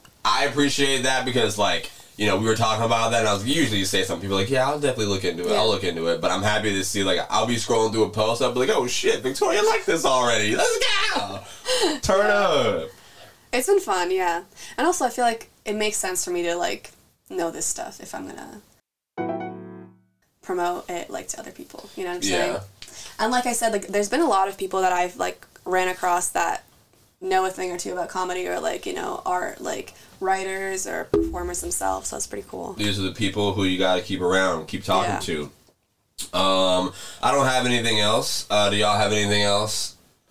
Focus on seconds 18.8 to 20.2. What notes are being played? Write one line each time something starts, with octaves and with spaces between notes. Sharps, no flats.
A2 F#3 B3 E4 F#5
E5 G5
F#5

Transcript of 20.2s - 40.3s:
promote it like to other people. You know what I'm Yeah. saying? And like I said, like there's been a lot of people that I've like ran across that know a thing or two about comedy or like you know art, like writers or performers themselves. So it's pretty cool. these are the people who you got to keep around, keep talking Yeah. to. Um, I don't have anything else. Uh, do y'all have anything else?